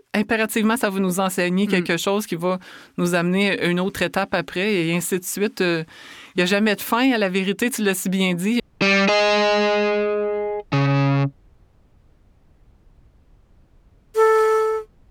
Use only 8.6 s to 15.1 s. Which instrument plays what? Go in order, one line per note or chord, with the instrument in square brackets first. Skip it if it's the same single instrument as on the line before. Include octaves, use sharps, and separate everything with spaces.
[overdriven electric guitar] G3
G#4 D#5
C#3
[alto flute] A4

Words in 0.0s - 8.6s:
Impérativement, ça va nous enseigner quelque chose qui va nous amener à une autre étape après et ainsi de suite. Euh, Il n'y a jamais de fin à la vérité, tu l'as si bien dit.